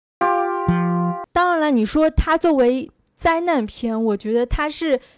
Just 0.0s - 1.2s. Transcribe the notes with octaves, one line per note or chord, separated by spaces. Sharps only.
F4 G4 D6
F3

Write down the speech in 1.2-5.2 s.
当然了，你说它作为灾难片，我觉得它是